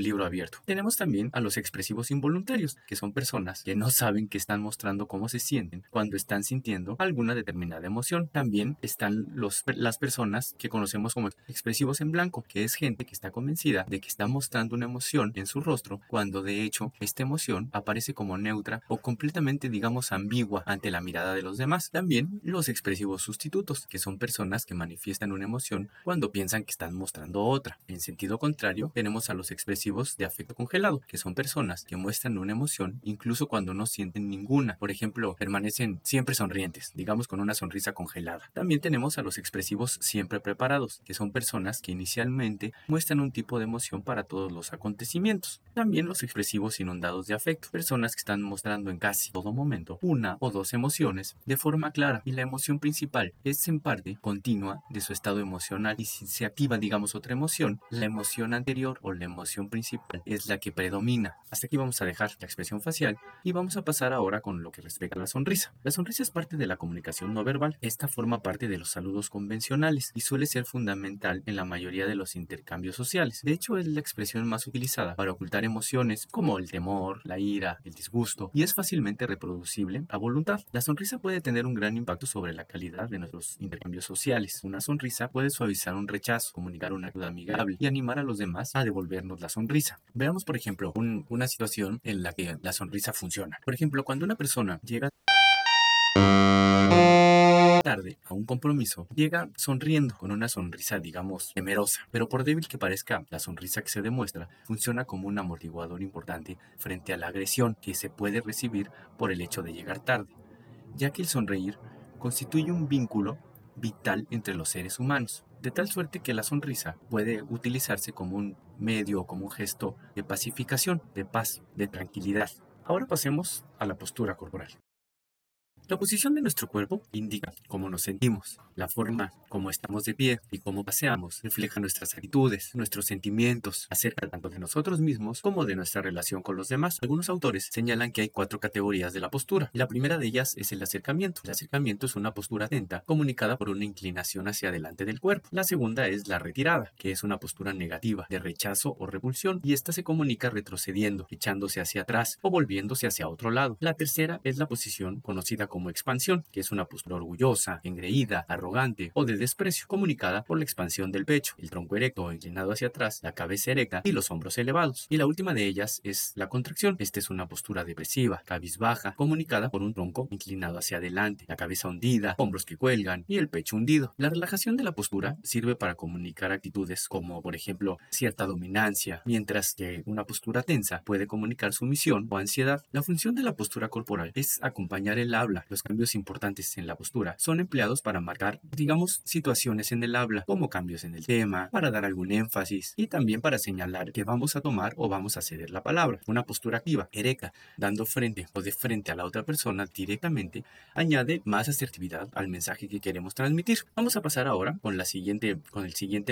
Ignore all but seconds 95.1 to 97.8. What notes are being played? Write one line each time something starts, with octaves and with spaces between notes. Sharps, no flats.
G5
A#5
G2
F3